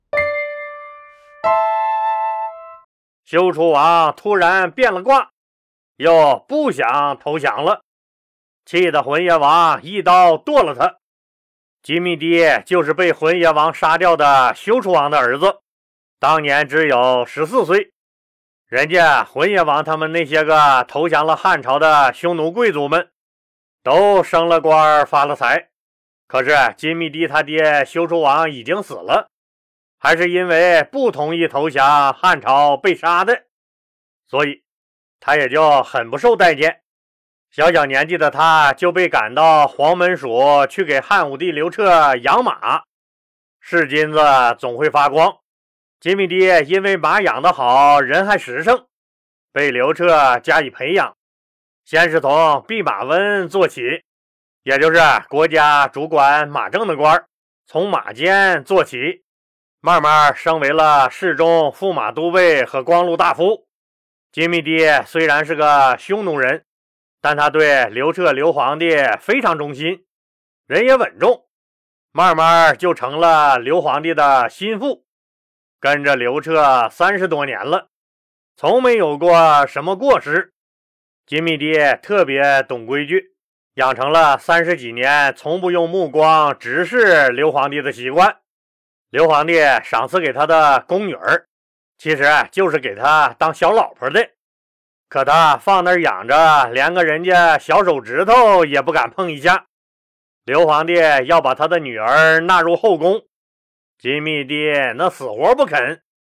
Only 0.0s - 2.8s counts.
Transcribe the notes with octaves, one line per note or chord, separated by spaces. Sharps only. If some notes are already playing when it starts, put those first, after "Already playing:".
D5 C7
E5 A5 C6